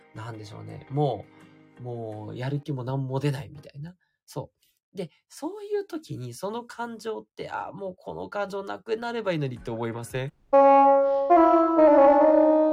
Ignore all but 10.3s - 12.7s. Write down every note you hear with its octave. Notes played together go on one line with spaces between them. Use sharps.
C#4
F4
E4
D#4
D4
C#4
D4
D#4